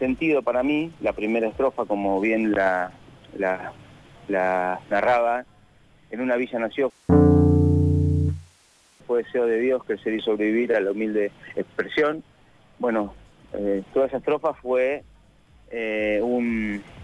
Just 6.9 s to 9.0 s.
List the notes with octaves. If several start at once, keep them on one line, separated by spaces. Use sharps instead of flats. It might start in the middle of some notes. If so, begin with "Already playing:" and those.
F2 D3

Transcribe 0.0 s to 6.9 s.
sentido para mí. La primera estrofa, como bien la, la, la narraba, en una villa nació,